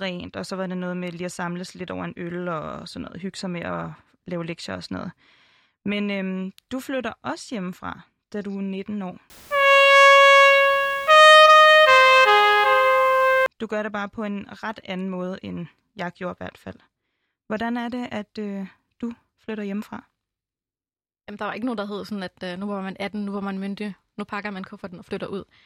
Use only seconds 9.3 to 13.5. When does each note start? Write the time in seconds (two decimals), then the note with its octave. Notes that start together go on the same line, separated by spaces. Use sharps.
9.53 C#5
11.09 D#5
11.48 D#5
11.87 C5
12.26 G#4
12.65 C5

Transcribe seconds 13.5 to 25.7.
Du gør det bare på en ret anden måde, end jeg gjorde i hvert fald. Hvordan er det, at øh, du flytter hjemmefra? Jamen, der var ikke nogen, der hed sådan, at øh, nu var man 18, nu var man myndig, nu pakker man kufferten og flytter ud.